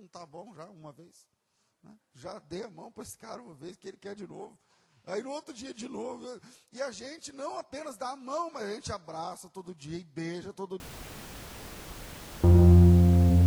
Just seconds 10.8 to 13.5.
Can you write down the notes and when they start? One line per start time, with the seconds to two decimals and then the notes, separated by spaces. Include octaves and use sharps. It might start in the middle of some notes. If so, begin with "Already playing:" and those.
12.44 F2